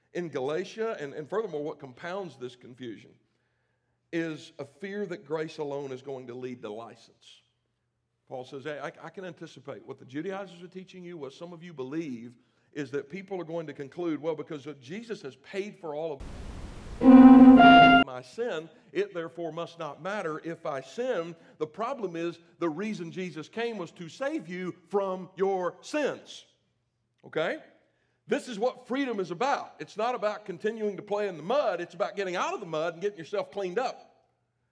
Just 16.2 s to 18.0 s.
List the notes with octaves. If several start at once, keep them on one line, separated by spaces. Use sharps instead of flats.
B3 C4
F5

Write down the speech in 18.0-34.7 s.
my sin, it therefore must not matter if I sin. The problem is the reason Jesus came was to save you from your sins. Okay? This is what freedom is about. It's not about continuing to play in the mud, it's about getting out of the mud and getting yourself cleaned up.